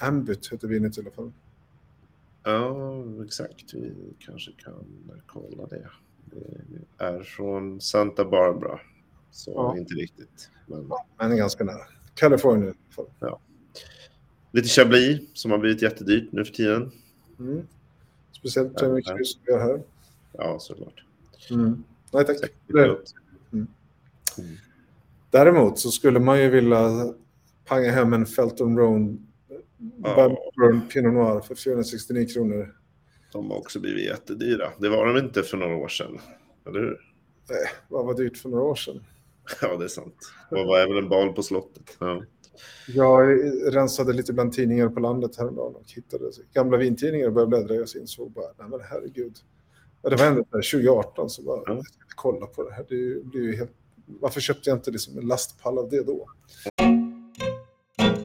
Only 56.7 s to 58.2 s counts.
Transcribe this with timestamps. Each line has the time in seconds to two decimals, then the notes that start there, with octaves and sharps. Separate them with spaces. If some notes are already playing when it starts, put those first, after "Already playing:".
56.79 A#3 C#4 D#4 F#4 C#5
57.40 C5
57.99 G#2 E4 G#4 A#4 B4 G5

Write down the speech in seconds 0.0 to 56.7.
Ambit heter vinet i alla fall. Ja, exakt. Vi kanske kan kolla det. Det är från Santa Barbara. Så Ja. inte riktigt. Men Men är ganska nära. Kalifornien. fall. lite Chablis som har blivit jättedyrt nu för tiden. Mm. Speciellt Ja, ja. Som vi har här. Ja, såklart. Mm. Nej tack. Det-. Mm. Mm. Däremot så skulle man ju vilja panga hem en Felton Roan Ja. Pinot Noir för 469 kronor. De har också blivit jättedyra. Det var de inte för några år sedan. Eller hur? Eh, vad var dyrt för några år sedan? Ja, det är sant. Och var även en bal på slottet. Ja. Jag rensade lite bland tidningar på landet häromdagen och hittade gamla vintidningar och började bläddra och så insåg bara, nej men herregud. Ja, det var ändå där 2018 så bara, Ja. jag ska kolla på det här. Det blir ju helt... Varför köpte jag inte liksom en lastpall av det då?